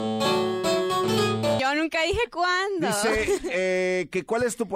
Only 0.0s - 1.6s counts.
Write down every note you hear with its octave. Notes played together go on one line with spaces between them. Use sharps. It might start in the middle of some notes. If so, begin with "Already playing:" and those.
Already playing: A2
C#4
F#3 D4
F#3 E4
F#4
A2 A4
G#4
A2 D4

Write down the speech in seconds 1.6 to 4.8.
yo nunca dije cuándo. Dice eh, que cuál es tu...